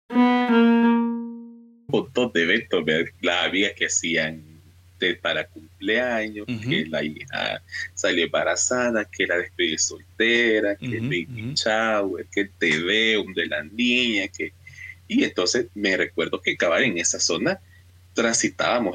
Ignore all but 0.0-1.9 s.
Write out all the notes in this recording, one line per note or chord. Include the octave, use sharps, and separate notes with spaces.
B3
A#3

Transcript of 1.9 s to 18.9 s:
montón de eventos, las amigas que hacían de- para cumpleaños, que la hija salió embarazada, que la despedida soltera, que el Ujú, baby ujú. shower, que el TV, un de la niña, que... Y entonces me recuerdo que acabar en esa zona transitábamos